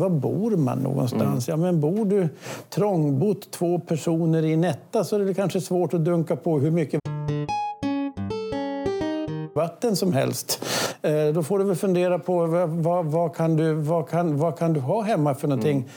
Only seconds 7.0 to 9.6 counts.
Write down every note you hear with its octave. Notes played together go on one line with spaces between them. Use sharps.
D3
D3
G#5
C#4
G2
A4
C#4
G4
D#4
D#3